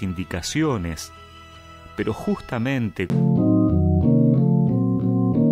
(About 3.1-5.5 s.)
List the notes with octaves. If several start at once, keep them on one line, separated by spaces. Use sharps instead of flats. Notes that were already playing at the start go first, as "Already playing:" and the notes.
Already playing: C#3 F3 A3
A2 F#3 C4 D#4
F2 D#3 F#3
C3 D#3 A#3 C#4
C#3 F3 A3
A#2 F#3 C4
A#2 F#3 C4
D#3 A#3 C#4